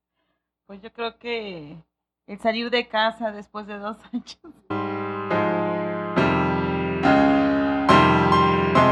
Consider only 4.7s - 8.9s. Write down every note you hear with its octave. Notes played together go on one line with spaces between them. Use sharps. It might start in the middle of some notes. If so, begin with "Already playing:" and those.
Already playing: G#2 G3 C6
G#2 F3 G#3
F2 C3 D#3 G3
C#2 C#3 G#3
F2 C3 D#3 G3 C6
C6
C3 F3 G#3 C6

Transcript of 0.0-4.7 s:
Pues yo creo que el salir de casa después de dos años